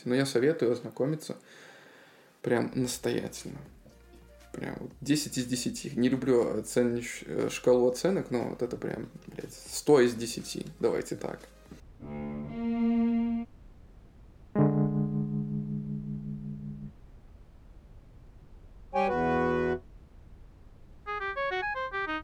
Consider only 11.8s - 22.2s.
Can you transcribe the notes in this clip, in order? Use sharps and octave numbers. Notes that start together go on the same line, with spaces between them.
D2
A#3
D3 G#3
G3 G4 C#5 G5 G#5
E2 F#4 B4
G#4
G4
C#5
F#4
G#5
C5
G4
D#4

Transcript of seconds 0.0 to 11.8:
Но я советую ознакомиться прям настоятельно. Прям 10 из 10. Не люблю оценить э, шкалу оценок, но вот это прям, блядь, 100 из 10. Давайте так.